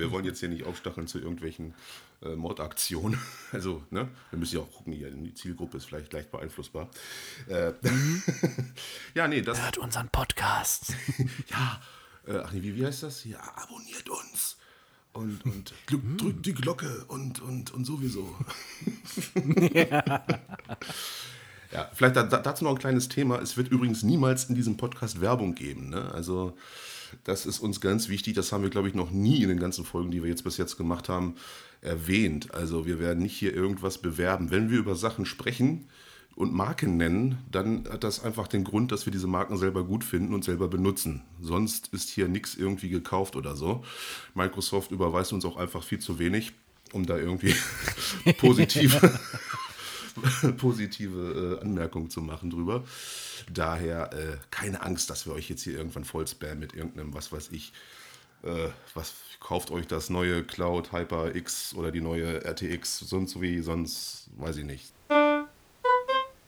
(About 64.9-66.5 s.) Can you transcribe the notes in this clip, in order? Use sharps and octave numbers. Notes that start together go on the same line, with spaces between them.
D4
B4
C5